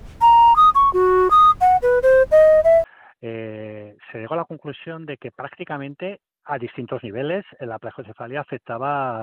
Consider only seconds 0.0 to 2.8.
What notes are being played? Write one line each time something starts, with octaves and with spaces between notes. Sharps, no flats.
A#5
D#6
C#6
F#4
D#6
F#5
B4
C5
D#5
E5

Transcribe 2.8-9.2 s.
eh, se llegó a la conclusión de que prácticamente a distintos niveles la plagiocefalia afectaba